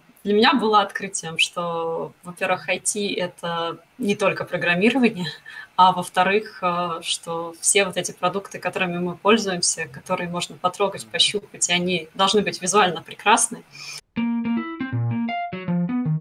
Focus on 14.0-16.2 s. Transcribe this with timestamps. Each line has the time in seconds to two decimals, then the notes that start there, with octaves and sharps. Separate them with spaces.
14.17 A#3
14.45 A#3
14.57 E4
14.80 C4
14.92 A#2
15.11 A#3
15.29 F5
15.53 F#3
15.68 F3
15.89 B3
16.05 D#3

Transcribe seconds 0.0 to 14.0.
для меня было открытием, что, во-первых, IT— это не только программирование, а во-вторых, а, что все вот эти продукты, которыми мы пользуемся, которые можно потрогать, пощупать, и они должны быть визуально прекрасны,